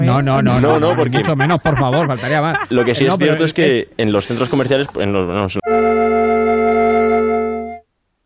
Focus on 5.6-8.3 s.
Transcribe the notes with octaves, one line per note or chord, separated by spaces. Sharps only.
D#2 A4 F5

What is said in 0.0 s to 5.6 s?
No, no, no, No, no, porque- Mucho menos, por favor, faltaría más. Lo que sí No, es cierto es que en los centros comerciales, en los, en